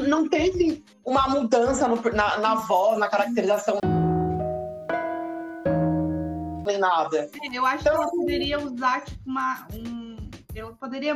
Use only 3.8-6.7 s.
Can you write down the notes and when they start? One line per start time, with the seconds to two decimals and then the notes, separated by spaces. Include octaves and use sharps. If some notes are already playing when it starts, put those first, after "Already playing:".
3.83 E2 G#2 F#4
4.39 D#5
4.89 E4 F5 F#6
5.65 E2 D#4 C#5 F5